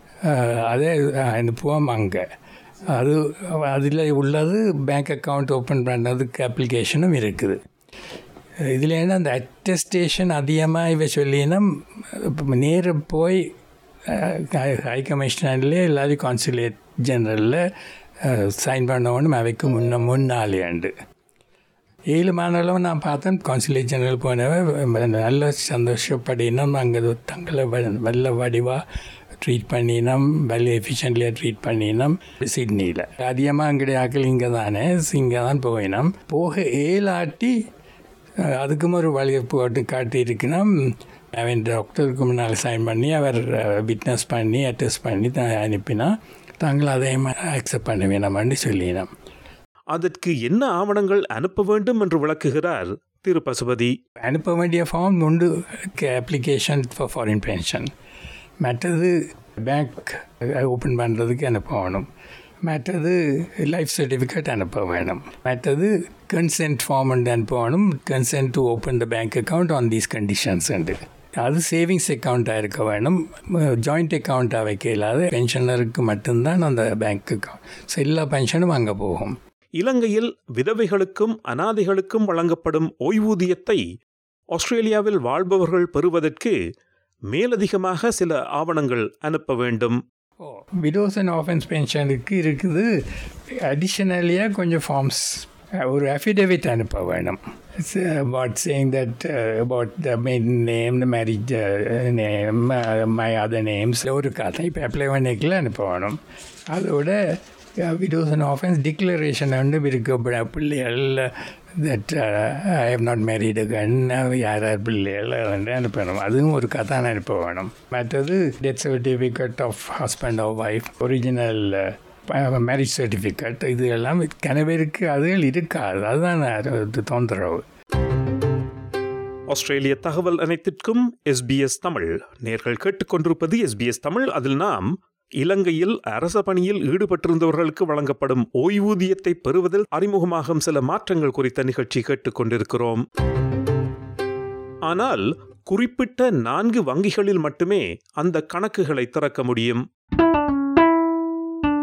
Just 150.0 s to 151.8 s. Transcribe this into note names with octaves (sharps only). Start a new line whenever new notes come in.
D4
E4
D4
C#4
E4
D4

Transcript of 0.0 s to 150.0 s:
அதே அனுப்புவோம் அங்கே. அது அதில் உள்ளது பேங்க் அக்கௌண்ட் ஓப்பன் பண்ணுறதுக்கு அப்ளிகேஷனும் இருக்குது. இதில் என்ன அந்த அட்டஸ்டேஷன் அதிகமாக இவ சொல்லினா நேர போய் ஹை கமிஷனர்லேயே எல்லாரும் கான்சுலேட் ஜெனரலில் சைன் பண்ணணும் அவைக்கு முன்ன முன்னாலேண்டு ஏழு மாநிலம் நான் பார்த்தேன் கான்சுலேட் ஜெனரல் போனவன் நல்ல சந்தோஷப்படினோம் அங்கே தங்களை நல்ல வடிவாக ட்ரீட் பண்ணினோம் வெல் எஃபிஷியன்ட்லியாக ட்ரீட் பண்ணினோம் சிட்னியில் அதிகமாக அங்கடைய ஆக்கள் இங்கே தானே இங்கே தான் போயினோம். போக ஏழாட்டி அதுக்கும் ஒரு வழி போட்டு காட்டியிருக்குன்னா அவன் டாக்டருக்கு முன்னால் சைன் பண்ணி அவர் விட்னஸ் பண்ணி அட்டஸ்ட் பண்ணி அனுப்பினா தாங்கள் அதையும் அக்செப்ட் பண்ண வேணாமான்னு சொல்லினோம். அதற்கு என்ன ஆவணங்கள் அனுப்ப வேண்டும் என்று விளக்குகிறார் திரு பசுபதி அனுப்ப வேண்டிய ஃபார்ம் உண்டு அப்ளிகேஷன் ஃபார் ஃபாரின் பென்ஷன் மற்றது பேங்க் ஓப்பன் பண்ணுறதுக்கு அனுப்ப வேணும் மற்றது லைஃப் சர்டிஃபிகேட் அனுப்ப வேணும். மற்றது கன்சென்ட் ஃபார்ம் அனுப்ப வேணும் consent to open the bank account on these conditions உண்டு. அது சேவிங்ஸ் அக்கௌண்ட்டாக இருக்க வேணும். ஜாயிண்ட் அக்கௌண்ட்டாக வைக்க இல்லாத பென்ஷனருக்கு மட்டும்தான் அந்த பேங்க் அக்கௌண்ட் ஸோ எல்லா பென்ஷனும் அங்கே போகும். இலங்கையில் விதவைகளுக்கும் அனாதைகளுக்கும் வழங்கப்படும் ஓய்வூதியத்தை ஆஸ்திரேலியாவில் வாழ்பவர்கள் பெறுவதற்கு மேலதிகமாக சில ஆவணங்கள் அனுப்ப வேண்டும். ஓ விடோஸ் அண்ட் ஆஃபன்ஸ் பென்ஷனுக்கு இருக்குது. அடிஷ்னலியாக கொஞ்சம் ஃபார்ம்ஸ் ஒரு அஃபிடேவிட் அனுப்ப வேணும். About saying that about the main name the marriage name my other names ஒரு கதை இப்போ அப்ளை பண்ணிக்கல அனுப்ப வேணும். அதோட it was an offence declaration வந்து இருக்கு பிள்ளைகள் that I have not married கன் யார் யார் பிள்ளைகள் வந்து அனுப்பணும் அதுவும் ஒரு கதான அனுப்ப வேணும் மற்றது death certificate of husband of wife original marriage certificate இது எல்லாம் கனவேருக்கு அதுகள் இருக்காது அதுதான் தொந்தரவு ஆஸ்திரேலிய தகவல் அனைத்திற்கும் எஸ்பிஎஸ் தமிழ் நேர்கள் கேட்டுக்கொண்டிருப்பது எஸ்பிஎஸ் தமிழ் அதில் நாம் இலங்கையில் அரச பணியில் ஈடுபட்டிருந்தவர்களுக்கு வழங்கப்படும் ஓய்வூதியத்தை பெறுவதில் அறிமுகமாகும் சில மாற்றங்கள் குறித்த நிகழ்ச்சி கேட்டுக்கொண்டிருக்கிறோம். ஆனால் குறிப்பிட்ட நான்கு வங்கிகளில் மட்டுமே அந்த கணக்குகளை திறக்க முடியும்.